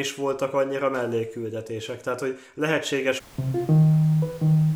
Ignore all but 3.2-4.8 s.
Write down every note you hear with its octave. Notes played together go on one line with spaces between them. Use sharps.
C3
F4
D#3
B4
D#3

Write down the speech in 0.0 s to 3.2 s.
is voltak annyira melléküldetések. Tehát, hogy lehetséges,